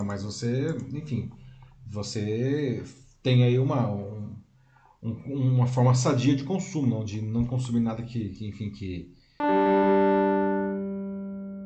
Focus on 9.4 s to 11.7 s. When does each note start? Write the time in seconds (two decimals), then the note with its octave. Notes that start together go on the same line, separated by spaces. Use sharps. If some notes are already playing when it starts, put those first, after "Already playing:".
Already playing: D4
9.48 G3
9.66 G3
9.82 G3